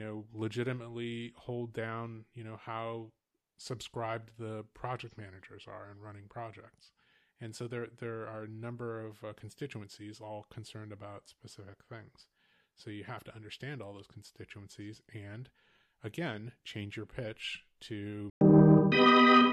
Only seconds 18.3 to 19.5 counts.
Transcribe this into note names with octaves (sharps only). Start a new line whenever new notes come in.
D#3 G3
B3 G4 D#5 B5 D#6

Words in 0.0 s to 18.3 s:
know legitimately hold down you know how subscribed the project managers are in running projects and so there there are a number of uh, constituencies all concerned about specific things so you have to understand all those constituencies and again change your pitch to